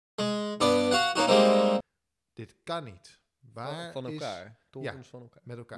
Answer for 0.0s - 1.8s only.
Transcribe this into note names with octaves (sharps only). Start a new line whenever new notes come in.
G#3
G2 B3 D5
F#4 F5 F#5
A#3 C#4 D#4 F#4
G3 G#3 A#3 C4 D#4